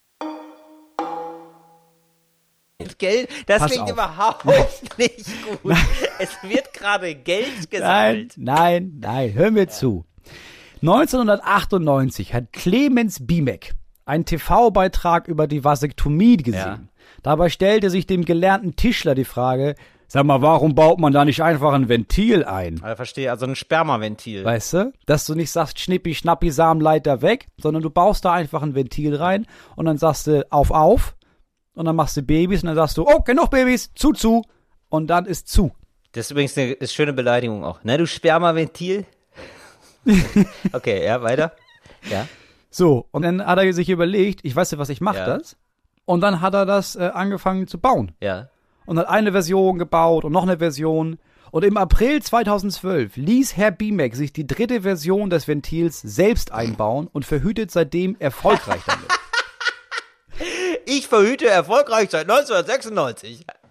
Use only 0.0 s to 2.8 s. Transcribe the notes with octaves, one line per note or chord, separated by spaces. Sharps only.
D#4
E3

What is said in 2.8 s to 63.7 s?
wird Geld, das Pass klingt auf. überhaupt nicht gut. es wird gerade Geld Nein, gesammelt. nein, nein, hör mir zu. 1998 hat Clemens Biemek einen TV-Beitrag über die Vasektomie gesehen. Ja. Dabei stellte sich dem gelernten Tischler die Frage, Sag mal, warum baut man da nicht einfach ein Ventil ein? Also verstehe, also ein Spermaventil. Weißt du? Dass du nicht sagst, schnippi, schnappi, Samenleiter weg, sondern du baust da einfach ein Ventil rein und dann sagst du auf, auf und dann machst du Babys und dann sagst du, oh, genug Babys, zu, zu und dann ist zu. Das ist übrigens eine ist schöne Beleidigung auch. Ne, du Spermaventil? okay, ja, weiter. Ja. So, und dann hat er sich überlegt, ich weiß nicht, was ich mache Ja. das. Und dann hat er das äh, angefangen zu bauen. Ja. und hat eine Version gebaut und noch eine Version. Und im April 2012 ließ Herr Bimek sich die dritte Version des Ventils selbst einbauen und verhütet seitdem erfolgreich damit. Ich verhüte erfolgreich seit 1996.